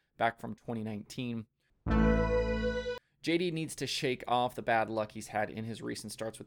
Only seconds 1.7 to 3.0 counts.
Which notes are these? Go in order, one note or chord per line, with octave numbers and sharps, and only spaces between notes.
A1 A3 B4 B5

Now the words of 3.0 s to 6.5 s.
JD needs to shake off the bad luck he's had in his recent starts with